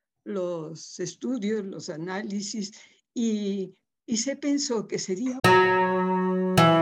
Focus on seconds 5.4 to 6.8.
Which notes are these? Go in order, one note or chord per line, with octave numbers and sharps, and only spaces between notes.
F#3
E3